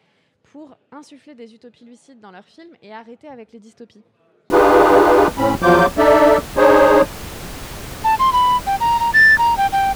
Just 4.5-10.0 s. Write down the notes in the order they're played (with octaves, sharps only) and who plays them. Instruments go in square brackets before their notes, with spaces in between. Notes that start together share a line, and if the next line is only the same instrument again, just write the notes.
[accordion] D4 D#4 F4 G4 G#4 B4
A2 C4 C#4 B5
E2 F3 F#3 F4 D6 G6
D4 D#4 A4 D5 E5
D4 D#4 G#4 C5 C#5
[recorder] A5
C6
B5
G5
A#5
A#5
A6
A#5
G5
G5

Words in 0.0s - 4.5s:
pour insuffler des utopies lucides dans leurs films et arrêter avec les dystopies.